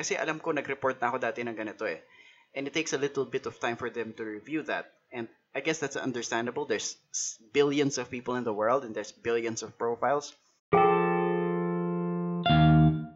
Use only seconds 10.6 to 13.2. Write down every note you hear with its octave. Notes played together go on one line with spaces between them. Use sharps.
F3 G#4 A4 G5
D#2 F5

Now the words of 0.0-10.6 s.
Kasi alam ko nag-report na ako dati ng ganito eh. And it takes a little bit of time for them to review that. And I guess that's understandable. There's billions of people in the world and there's billions of profiles.